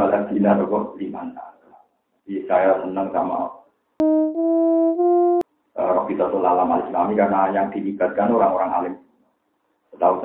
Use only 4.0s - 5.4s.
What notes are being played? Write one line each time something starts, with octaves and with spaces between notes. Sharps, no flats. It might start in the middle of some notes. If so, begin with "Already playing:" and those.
Already playing: D#4
E4
F4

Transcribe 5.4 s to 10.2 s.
Eh, Robidatul Alam Al-Islami karena yang dilibatkan orang-orang alim. Setahu